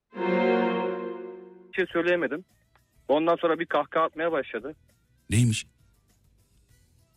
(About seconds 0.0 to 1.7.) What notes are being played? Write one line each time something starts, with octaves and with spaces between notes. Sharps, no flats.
F#3 A#3 F4 C5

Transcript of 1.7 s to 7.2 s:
şey söyleyemedim. Ondan sonra bir kahkaha atmaya başladı. Neymiş?